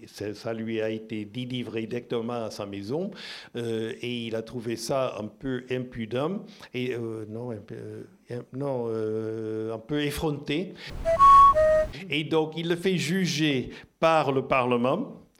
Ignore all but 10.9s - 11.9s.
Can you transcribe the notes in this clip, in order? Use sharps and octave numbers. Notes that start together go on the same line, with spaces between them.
E5
C#6
D#5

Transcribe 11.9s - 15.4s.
Et donc il le fait juger par le Parlement